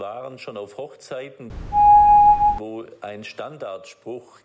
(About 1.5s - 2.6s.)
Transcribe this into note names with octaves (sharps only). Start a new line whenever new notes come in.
G#5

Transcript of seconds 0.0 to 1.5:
waren schon auf Hochzeiten,